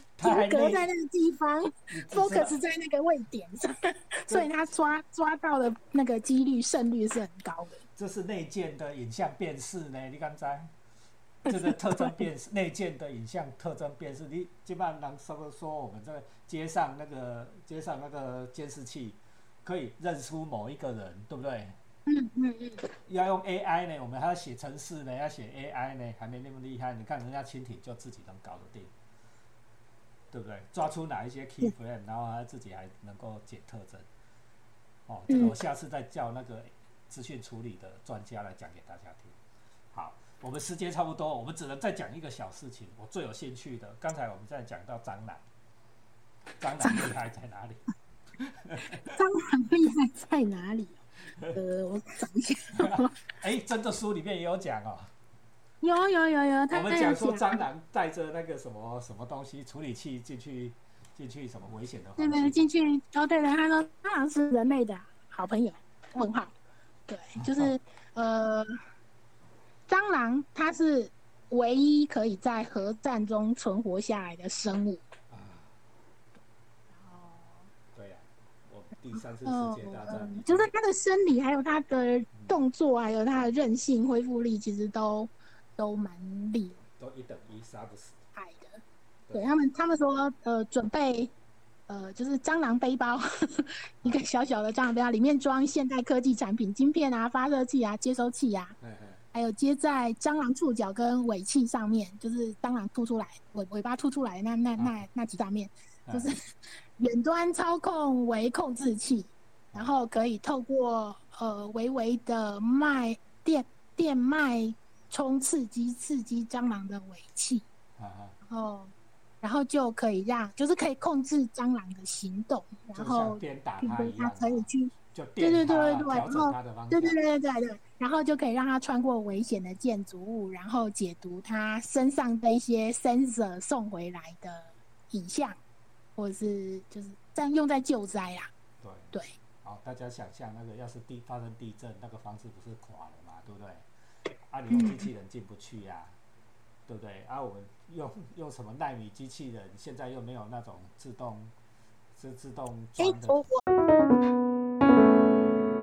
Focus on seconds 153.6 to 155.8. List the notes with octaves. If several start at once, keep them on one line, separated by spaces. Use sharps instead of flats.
F#4
E4
D#4
C#4
B3
C#4
B3
A3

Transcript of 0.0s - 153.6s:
停格在那个地方，focus 在那个位点上，所以他抓抓到的那个几率胜率是很高的。这是内建的影像辨识呢，你刚才这个特征辨识，内建的影像特征辨识，你基本上能说说我们这个街上那个街上那个监视器可以认出某一个人，对不对？嗯嗯嗯，要用 AI 呢，我们还要写程式呢，要写 AI 呢，还没那么厉害。你看人家蜻蜓就自己能搞得定，对不对？抓出哪一些 key frame，然后他自己还能够解特征。哦，这个我下次再叫那个资讯处理的专家来讲给大家听。好，我们时间差不多，我们只能再讲一个小事情，我最有兴趣的。刚才我们在讲到蟑螂，蟑螂厉害在哪里？蟑螂厉害在哪里？呃，我找一下，哎，真的书里面也有讲哦。有有有有，他我们讲说蟑螂带着那个什么什么东西处理器进去进去什么危险的对对，进去哦，对的，他说蟑螂是人类的好朋友，问号，对，就是呃，蟑螂它是唯一可以在核战中存活下来的生物。啊，对呀、我第三次哦世界大战嗯，就是他的生理，还有他的动作，还有他的韧性、恢复力，其实都都蛮厉都一等一，杀不死。害的。对他们，他们说，呃，准备，呃，就是蟑螂背包，一个小小的蟑螂背包，里面装现代科技产品、晶片啊、发射器啊、接收器啊，嘿嘿，还有接在蟑螂触角跟尾气上面，就是蟑螂吐出来尾尾巴吐出来那那那那几大面，就是远端操控为控制器，然后可以透过呃微微的脉电电脉冲刺激刺激蟑螂的尾气，啊，然后然后就可以让就是可以控制蟑螂的行动，然后像鞭打并它一样，它可以去就对对对对对调整它的方向。对对对对对对，然后就可以让他穿过危险的建筑物，然后解读他身上的一些 sensor 送回来的 影像，或者是就是这样用在救灾啦。对对，好，大家想象那个要是地发生地震，那个房子不是垮了嘛，对不对？啊，你用机器人进不去呀、对不对？啊，我们用用什么纳米机器人，现在又没有那种自动自自动哎、我我